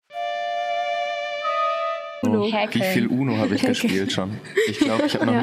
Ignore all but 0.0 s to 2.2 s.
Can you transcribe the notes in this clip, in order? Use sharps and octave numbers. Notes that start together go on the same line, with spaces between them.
D5 F5
D#5 E5 D#6